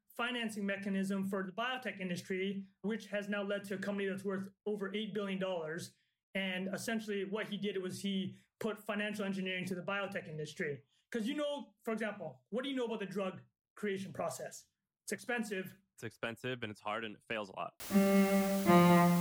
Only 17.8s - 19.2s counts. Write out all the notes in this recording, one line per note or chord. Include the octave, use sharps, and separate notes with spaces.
G3
F3